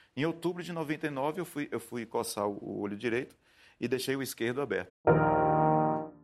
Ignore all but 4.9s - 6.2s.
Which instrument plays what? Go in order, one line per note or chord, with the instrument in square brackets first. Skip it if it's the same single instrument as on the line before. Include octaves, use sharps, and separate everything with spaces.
[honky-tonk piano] A#1 D#2 A#4 [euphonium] D#3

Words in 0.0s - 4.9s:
Em outubro de 99, eu fui, eu fui coçar o olho direito e deixei o esquerdo aberto.